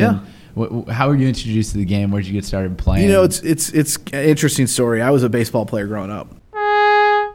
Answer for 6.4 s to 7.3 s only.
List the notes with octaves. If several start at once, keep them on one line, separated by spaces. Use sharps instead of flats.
G#4